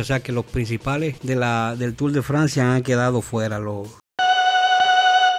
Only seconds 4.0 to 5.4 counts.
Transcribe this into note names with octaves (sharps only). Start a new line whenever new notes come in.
F#5
F#5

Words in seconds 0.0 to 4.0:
O sea que los principales de la, del Tour de Francia han quedado fuera los,